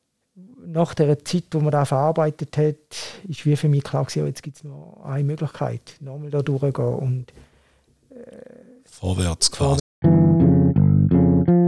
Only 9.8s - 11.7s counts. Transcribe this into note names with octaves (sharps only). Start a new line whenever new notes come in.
G1 E3
F2 C#3
G1
F2 C#3
F3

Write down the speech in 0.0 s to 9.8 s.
nach der Zeit, wo man da verarbeitet hat, ist wie für mich klar gewesen, jetzt gibt es noch eine Möglichkeit, nochmal da durchgehen und äh, vorwärts quasi.